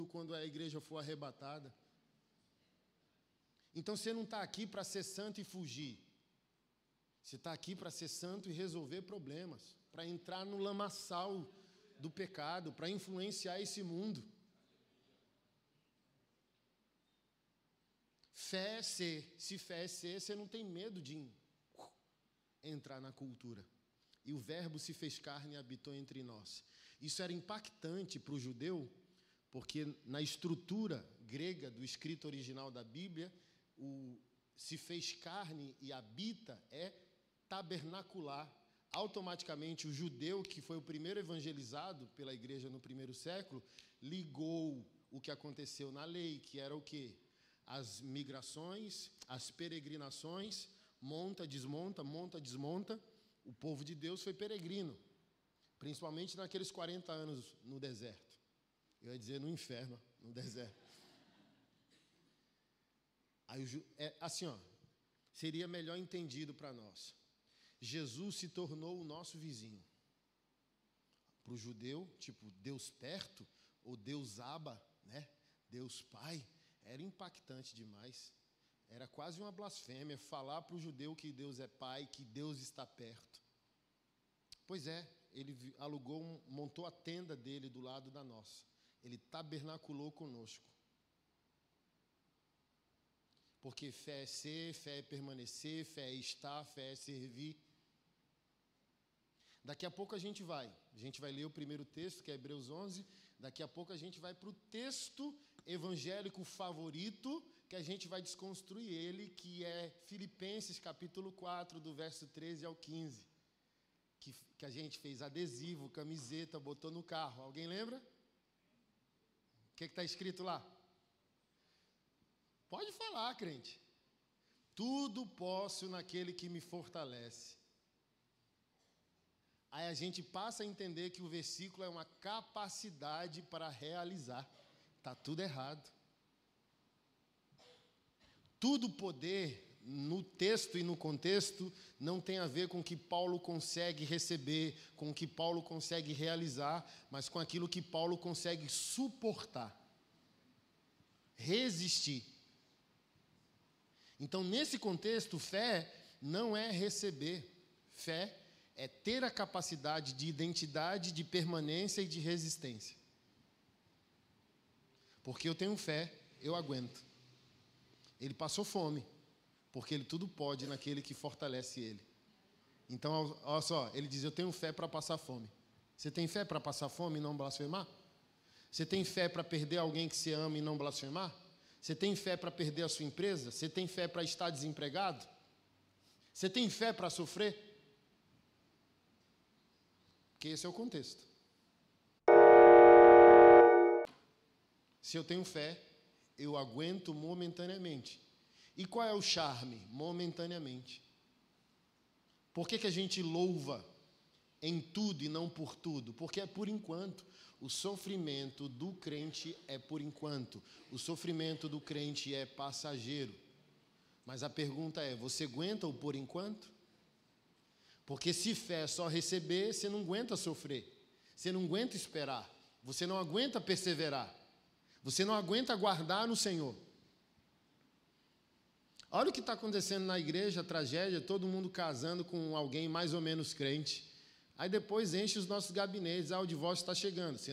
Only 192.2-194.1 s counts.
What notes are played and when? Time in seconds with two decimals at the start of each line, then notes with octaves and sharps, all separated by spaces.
192.28 F4 G#4 A#4 D5 D#5 F#5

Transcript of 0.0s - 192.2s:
quando a igreja for arrebatada? Então você não está aqui para ser santo e fugir. Você está aqui para ser santo e resolver problemas, para entrar no lamaçal do pecado, para influenciar esse mundo. Fé é ser. Se fé é ser, você não tem medo de entrar na cultura. E o Verbo se fez carne e habitou entre nós. Isso era impactante para o judeu, porque na estrutura grega do escrito original da Bíblia, o se fez carne e habita é tabernacular. Automaticamente, o judeu, que foi o primeiro evangelizado pela igreja no primeiro século, ligou o que aconteceu na lei, que era o quê? as migrações, as peregrinações, monta, desmonta, monta, desmonta. O povo de Deus foi peregrino, principalmente naqueles 40 anos no deserto. Eu ia dizer no inferno, no deserto. Aí, é, assim, ó, seria melhor entendido para nós. Jesus se tornou o nosso vizinho. Para o judeu, tipo Deus perto, ou Deus Aba, né? Deus Pai era impactante demais. Era quase uma blasfêmia falar para o judeu que Deus é pai, que Deus está perto. Pois é, ele alugou, montou a tenda dele do lado da nossa. Ele tabernaculou conosco. Porque fé é ser, fé é permanecer, fé é estar, fé é servir. Daqui a pouco a gente vai. A gente vai ler o primeiro texto, que é Hebreus 11. Daqui a pouco a gente vai para o texto evangélico favorito, que a gente vai desconstruir ele, que é Filipenses capítulo 4, do verso 13 ao 15. Que, que a gente fez adesivo, camiseta, botou no carro. Alguém lembra? O que está escrito lá? Pode falar, crente. Tudo posso naquele que me fortalece. Aí a gente passa a entender que o versículo é uma capacidade para realizar. Está tudo errado. Tudo poder no texto e no contexto não tem a ver com o que Paulo consegue receber, com o que Paulo consegue realizar, mas com aquilo que Paulo consegue suportar, resistir. Então, nesse contexto, fé não é receber, fé é ter a capacidade de identidade, de permanência e de resistência. Porque eu tenho fé, eu aguento. Ele passou fome, porque ele tudo pode naquele que fortalece ele. Então, olha só, ele diz: Eu tenho fé para passar fome. Você tem fé para passar fome e não blasfemar? Você tem fé para perder alguém que você ama e não blasfemar? Você tem fé para perder a sua empresa? Você tem fé para estar desempregado? Você tem fé para sofrer? Porque esse é o contexto.